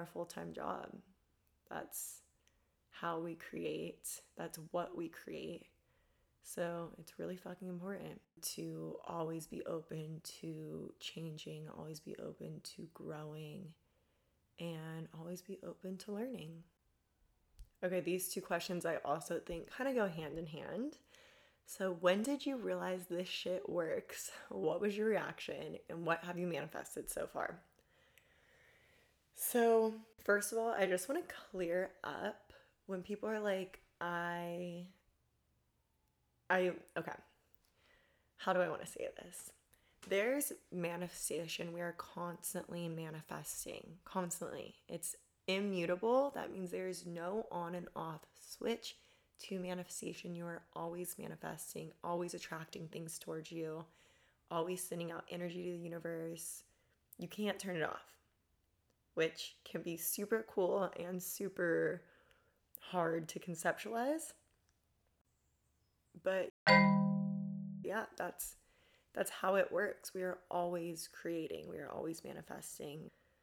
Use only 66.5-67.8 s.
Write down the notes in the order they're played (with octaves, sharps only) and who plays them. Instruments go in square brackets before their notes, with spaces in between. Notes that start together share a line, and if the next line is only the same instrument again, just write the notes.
[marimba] D#3 G3 C5 B5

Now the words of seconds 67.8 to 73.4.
yeah, that's that's how it works. We are always creating, we are always manifesting.